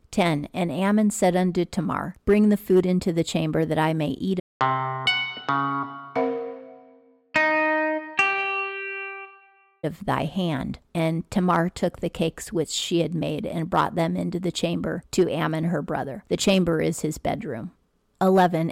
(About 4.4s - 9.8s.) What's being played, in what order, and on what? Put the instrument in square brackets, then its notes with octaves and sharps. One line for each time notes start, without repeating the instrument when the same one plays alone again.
[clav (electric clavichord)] C3
F#5
C#3
[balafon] C4 A#4 C5 E5 F#5 B5
[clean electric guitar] D#4
G4